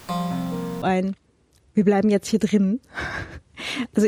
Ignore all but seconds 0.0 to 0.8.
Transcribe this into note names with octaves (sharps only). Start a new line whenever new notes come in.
F3 G3
C3
A#3